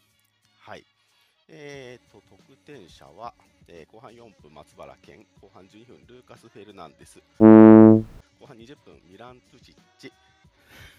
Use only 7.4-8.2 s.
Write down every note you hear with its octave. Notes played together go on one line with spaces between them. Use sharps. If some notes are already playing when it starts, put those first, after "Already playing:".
Already playing: A2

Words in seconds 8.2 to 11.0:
後半20分ミラン・トゥチッチ。